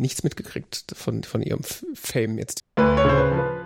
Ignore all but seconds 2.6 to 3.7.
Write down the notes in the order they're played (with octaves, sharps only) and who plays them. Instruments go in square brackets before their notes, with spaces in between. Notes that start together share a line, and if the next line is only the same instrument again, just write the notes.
[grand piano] D2 B4
C#5
C#3 C5
B4
F3
B4